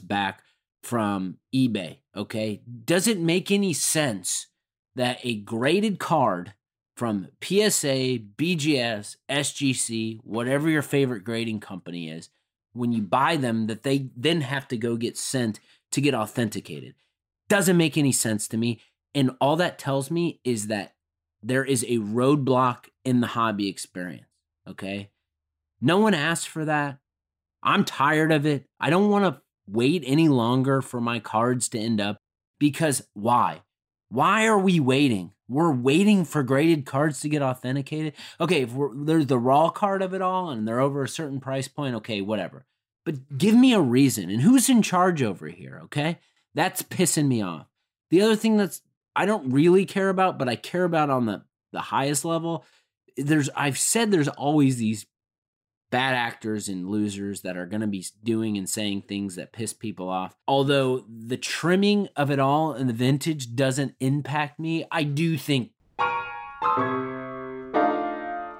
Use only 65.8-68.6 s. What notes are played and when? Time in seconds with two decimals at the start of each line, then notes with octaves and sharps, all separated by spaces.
65.99 G#5 A#5 C#6 F6 D7 D#7
66.62 A5 C6 D#6 E6
66.77 C3 C#6 G#6
67.73 A3 D4 D#4 F4 A4 F5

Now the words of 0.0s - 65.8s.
back from eBay. Okay. Does it make any sense that a graded card from PSA, BGS, SGC, whatever your favorite grading company is, when you buy them, that they then have to go get sent to get authenticated? Doesn't make any sense to me. And all that tells me is that there is a roadblock in the hobby experience. Okay. No one asked for that. I'm tired of it. I don't want to wait any longer for my cards to end up because why? Why are we waiting? We're waiting for graded cards to get authenticated. Okay, if there's the raw card of it all and they're over a certain price point, okay, whatever. But give me a reason. And who's in charge over here, okay? That's pissing me off. The other thing that's I don't really care about, but I care about on the the highest level. There's I've said there's always these bad actors and losers that are going to be doing and saying things that piss people off. Although the trimming of it all and the vintage doesn't impact me, I do think